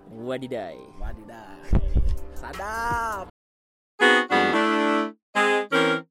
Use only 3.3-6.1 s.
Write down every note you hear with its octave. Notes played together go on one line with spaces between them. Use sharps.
B3 C4 D#4 F#4 G#4
F2 G3 G#3 B3 D4 F#4
A3 D4 E4
G#3 C4 D#5
E3 C4 C#4 A#4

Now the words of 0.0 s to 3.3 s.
Wadidai. Wadidaw. Sadap.